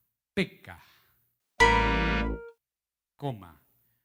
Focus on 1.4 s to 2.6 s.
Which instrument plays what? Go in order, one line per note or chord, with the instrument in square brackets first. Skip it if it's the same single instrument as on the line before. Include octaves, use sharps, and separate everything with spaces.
[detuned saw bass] A1 [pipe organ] G3 A#3 B4 [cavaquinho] A#4 [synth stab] B5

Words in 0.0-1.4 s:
peca,